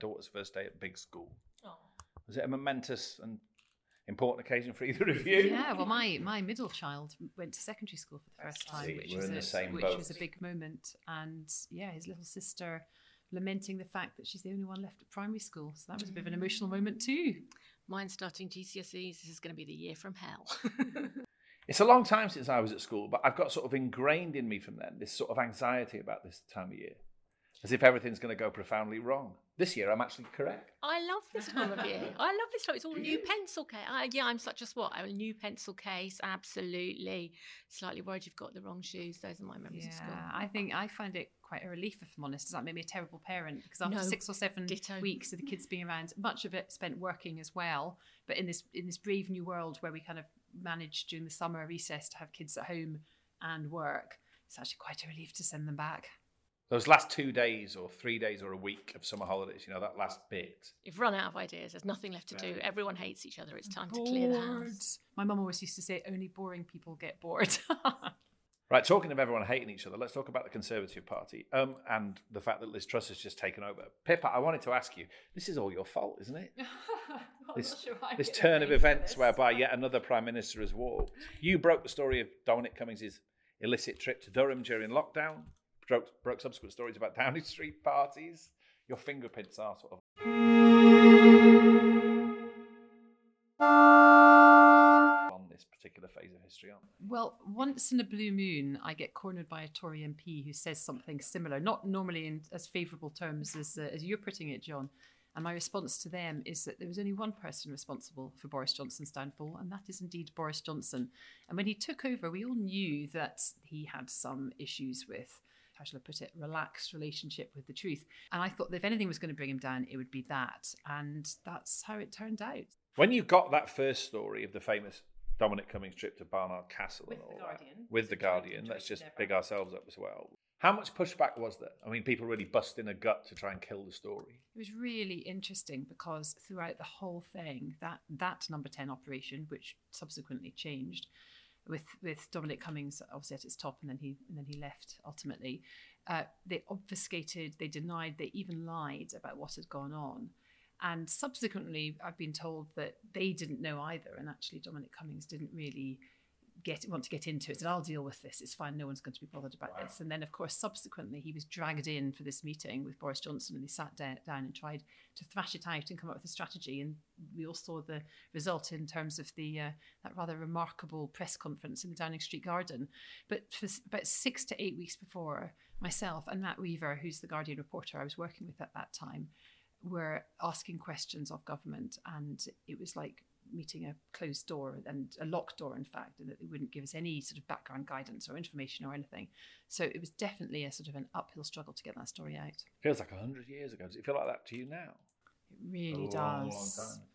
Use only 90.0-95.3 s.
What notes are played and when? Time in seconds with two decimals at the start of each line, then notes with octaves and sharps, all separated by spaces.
90.21 A#3 G#4
93.61 D4 F5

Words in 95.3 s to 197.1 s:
on this particular phase of history, aren't they? Well, once in a blue moon, I get cornered by a Tory MP who says something similar, not normally in as favourable terms as, uh, as you're putting it, John. And my response to them is that there was only one person responsible for Boris Johnson's downfall, and that is indeed Boris Johnson. And when he took over, we all knew that he had some issues with, how shall I put it, relaxed relationship with the truth. And I thought that if anything was going to bring him down, it would be that. And that's how it turned out. When you got that first story of the famous Dominic Cummings trip to Barnard Castle With and The Guardian. that, with the Guardian, let's just big ourselves up as well. How much pushback was there? I mean, people really busting a gut to try and kill the story. It was really interesting because throughout the whole thing, that that number ten operation, which subsequently changed, with with Dominic Cummings obviously at its top, and then he and then he left ultimately. Uh, they obfuscated, they denied, they even lied about what had gone on. And subsequently, I've been told that they didn't know either, and actually Dominic Cummings didn't really get want to get into it. Said, "I'll deal with this. It's fine. No one's going to be bothered about wow. this." And then, of course, subsequently, he was dragged in for this meeting with Boris Johnson, and they sat down, down and tried to thrash it out and come up with a strategy. And we all saw the result in terms of the uh, that rather remarkable press conference in the Downing Street Garden. But for about six to eight weeks before, myself and Matt Weaver, who's the Guardian reporter I was working with at that time, were asking questions of government, and it was like meeting a closed door and a locked door, in fact, and that they wouldn't give us any sort of background guidance or information or anything. So it was definitely a sort of an uphill struggle to get that story out. Feels like a hundred years ago. Does it feel like that to you now? It really a does. Long, long